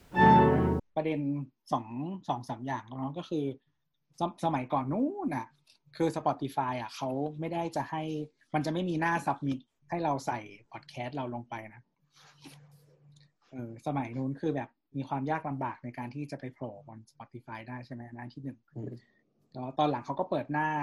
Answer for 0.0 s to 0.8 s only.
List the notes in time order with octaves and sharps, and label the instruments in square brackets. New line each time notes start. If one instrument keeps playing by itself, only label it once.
[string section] E2 C3 D#3 F#3 A3 A5